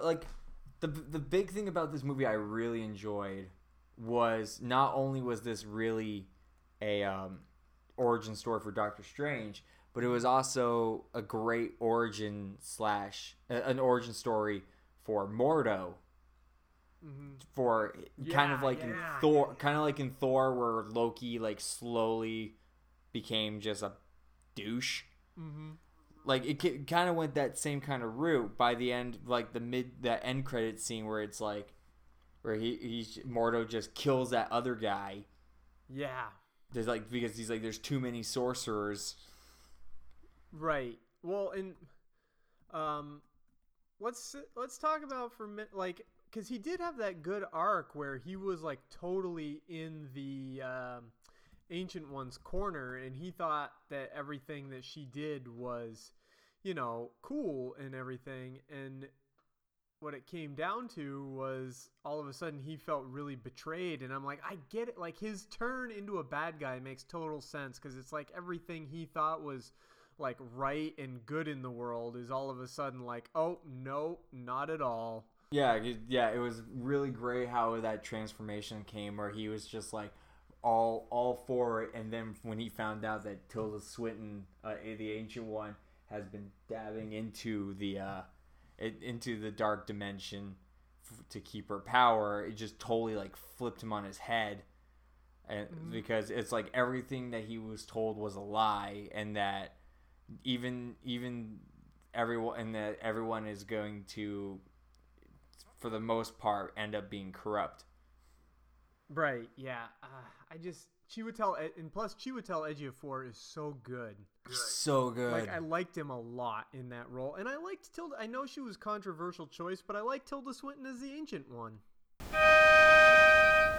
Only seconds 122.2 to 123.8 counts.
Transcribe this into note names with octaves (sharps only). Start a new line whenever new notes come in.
D#5 G5